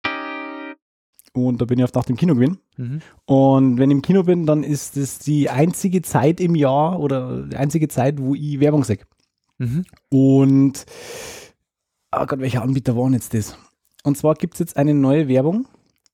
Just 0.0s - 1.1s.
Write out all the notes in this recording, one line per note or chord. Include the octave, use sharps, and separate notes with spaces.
C#4 D#4 G4